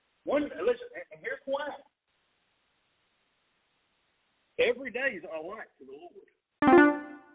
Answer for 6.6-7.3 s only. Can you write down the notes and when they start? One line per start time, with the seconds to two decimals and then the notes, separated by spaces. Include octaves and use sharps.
6.62 D4
6.67 C4
6.72 F4
6.78 D4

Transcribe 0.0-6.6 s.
One, listen, and here's why. Every day is all right to the Lord.